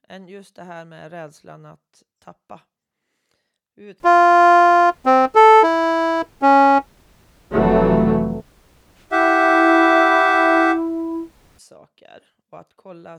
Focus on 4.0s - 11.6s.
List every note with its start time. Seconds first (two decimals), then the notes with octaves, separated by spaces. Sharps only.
4.04 F4
5.06 C4
5.35 A4
5.63 E4
6.42 C#4
7.52 F1 E3 F#3 A3
9.12 E4 G4 E5 F#5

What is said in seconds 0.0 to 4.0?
än just det här med rädslan att tappa ut